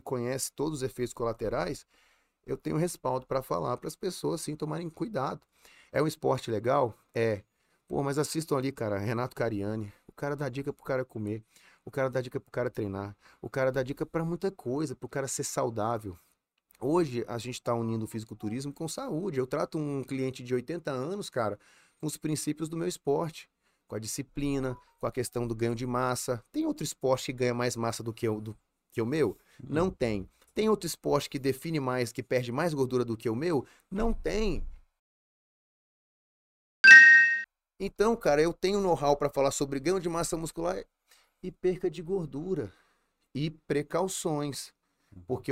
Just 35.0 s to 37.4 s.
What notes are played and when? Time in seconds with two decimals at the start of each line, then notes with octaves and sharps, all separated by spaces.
36.84 G6
36.87 E7
36.91 A#6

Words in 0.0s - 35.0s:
conhece todos os efeitos colaterais, eu tenho respaldo para falar para as pessoas, sim, tomarem cuidado. É um esporte legal? É. Pô, mas assistam ali, cara, Renato Cariani. O cara dá dica pro cara comer. O cara dá dica pro cara treinar. O cara dá dica para muita coisa, pro cara ser saudável. Hoje a gente está unindo o fisiculturismo com saúde. Eu trato um cliente de 80 anos, cara, com os princípios do meu esporte. Com a disciplina, com a questão do ganho de massa. Tem outro esporte que ganha mais massa do que o, do, que o meu? Não tem. Tem outro esporte que define mais, que perde mais gordura do que o meu? Não tem.